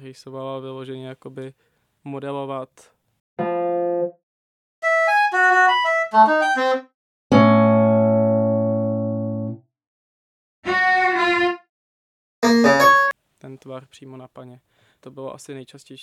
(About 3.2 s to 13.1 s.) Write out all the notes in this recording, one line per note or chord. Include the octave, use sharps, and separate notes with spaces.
F3
E5
G#5
F#4
F#4
B5
E5
A3
D#4
G5
C4
A2 C#4
F#4
F4
A#3
C#3
C#5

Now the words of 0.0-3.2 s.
rýsoval a vyloženě jakoby modelovat